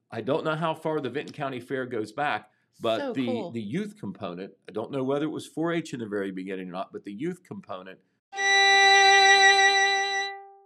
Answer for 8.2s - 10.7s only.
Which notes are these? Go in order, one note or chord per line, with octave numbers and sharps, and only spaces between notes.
G4 B6